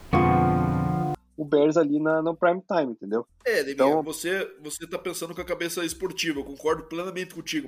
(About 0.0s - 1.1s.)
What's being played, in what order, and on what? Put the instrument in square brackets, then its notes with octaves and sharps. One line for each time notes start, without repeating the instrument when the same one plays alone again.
[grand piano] F2 B2 [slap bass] D3 G#3 [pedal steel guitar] F3 C#6 [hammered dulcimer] B3 F4